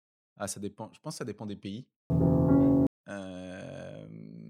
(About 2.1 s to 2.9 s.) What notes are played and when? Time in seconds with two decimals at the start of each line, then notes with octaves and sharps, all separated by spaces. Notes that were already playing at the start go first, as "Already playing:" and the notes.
Already playing: F#1 E2 B2
2.20 F#1
2.49 C#4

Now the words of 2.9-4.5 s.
Euh,